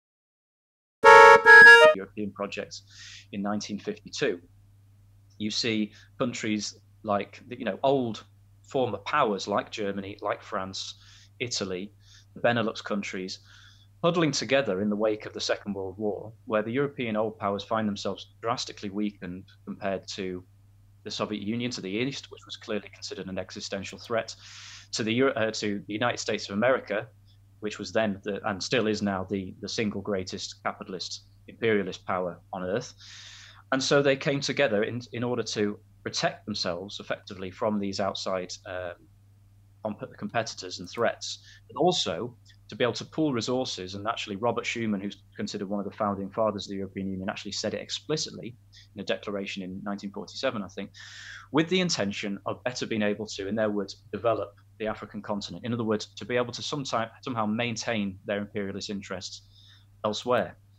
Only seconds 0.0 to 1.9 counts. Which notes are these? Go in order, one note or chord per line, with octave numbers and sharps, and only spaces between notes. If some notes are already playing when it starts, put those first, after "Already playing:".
A4 A#4 C#5
A4 A#4 G#6
A#4 A#5
D#5